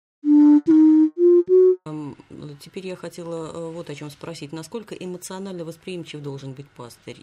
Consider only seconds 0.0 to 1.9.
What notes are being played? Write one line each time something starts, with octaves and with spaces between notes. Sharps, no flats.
D4
E4
D#4
F4
F#4